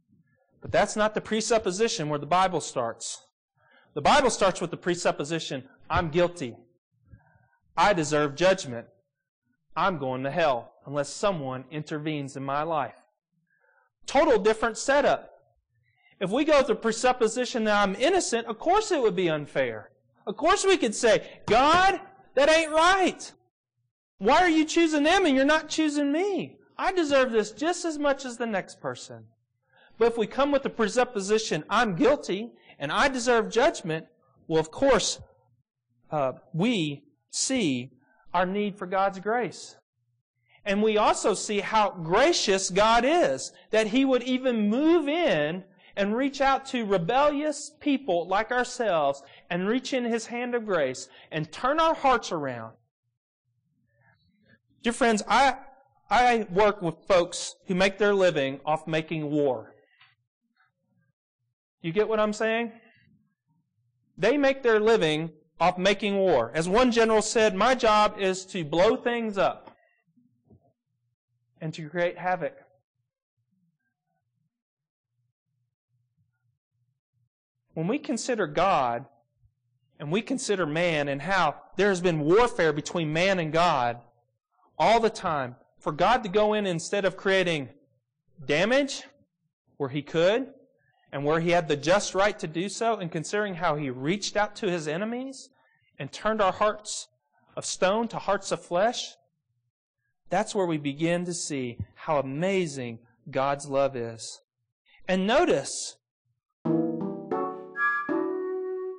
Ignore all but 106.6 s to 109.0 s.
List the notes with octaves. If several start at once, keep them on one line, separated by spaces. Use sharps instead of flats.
E3 A#3 D#4
G3
C#4 F#4 A4
D6 F6 G#6
D4 E4 F#4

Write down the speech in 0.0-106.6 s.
But that's not the presupposition where the Bible starts. The Bible starts with the presupposition, I'm guilty. I deserve judgment. I'm going to hell unless someone intervenes in my life. Total different setup. If we go with the presupposition that I'm innocent, of course it would be unfair. Of course we could say, God, that ain't right. Why are you choosing them and you're not choosing me? I deserve this just as much as the next person. But if we come with the presupposition, I'm guilty and I deserve judgment, well, of course, uh, we see our need for God's grace. And we also see how gracious God is, that He would even move in and reach out to rebellious people like ourselves and reach in His hand of grace and turn our hearts around. Dear friends, I, I work with folks who make their living off making war. You get what I'm saying? They make their living off making war. As one general said, my job is to blow things up and to create havoc. When we consider God and we consider man and how there has been warfare between man and God all the time, for God to go in instead of creating damage where He could, and where he had the just right to do so, and considering how he reached out to his enemies and turned our hearts of stone to hearts of flesh, that's where we begin to see how amazing God's love is. And notice,